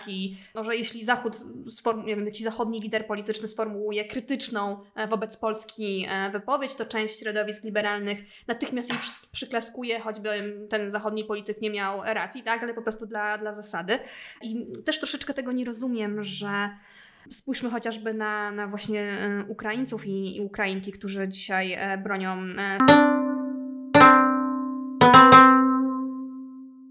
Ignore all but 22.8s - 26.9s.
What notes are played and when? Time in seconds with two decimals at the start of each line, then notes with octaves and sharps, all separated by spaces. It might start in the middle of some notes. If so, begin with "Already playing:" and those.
Already playing: C4
22.88 D4
23.94 D4
24.00 C4
25.01 B3
25.14 C4
25.32 C4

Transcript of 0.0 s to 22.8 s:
I no, że jeśli Zachód, sform, nie wiem, jakiś zachodni lider polityczny sformułuje krytyczną e, wobec Polski e, wypowiedź, to część środowisk liberalnych natychmiast jej przyklaskuje, choćby ten zachodni polityk nie miał racji, tak? Ale po prostu dla, dla zasady. I też troszeczkę tego nie rozumiem, że Spójrzmy chociażby na, na właśnie e, Ukraińców i, i Ukrainki, którzy dzisiaj e, bronią e,